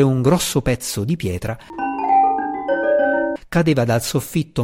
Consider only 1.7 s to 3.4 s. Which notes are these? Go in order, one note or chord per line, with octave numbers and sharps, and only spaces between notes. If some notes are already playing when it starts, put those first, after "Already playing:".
Already playing: E4
C#4 B5
B5
G4
A5
F#5
F#4 G5
A4
D4
F#4
E4 C#5
A4 D5
C#4 C#5
E4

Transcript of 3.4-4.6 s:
cadeva dal soffitto